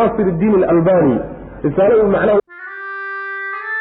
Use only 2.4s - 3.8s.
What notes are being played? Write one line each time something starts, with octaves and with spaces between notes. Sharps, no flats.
F4
F#4
G4
G#4
A4